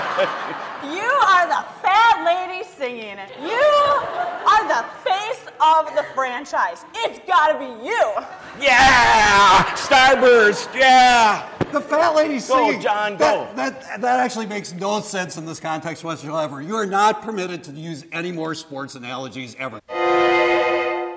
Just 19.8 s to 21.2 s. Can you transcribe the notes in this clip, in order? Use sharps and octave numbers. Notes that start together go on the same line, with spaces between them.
F4 B4 C5 D#5 F#5 A5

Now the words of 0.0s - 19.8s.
are the fat lady singing it. You are the face of the franchise. It's gotta be you. Yeah, Starburst. Yeah. The fat lady singing. Go, John, That, go. that, that actually makes no sense in this context whatsoever. You are not permitted to use any more sports analogies ever.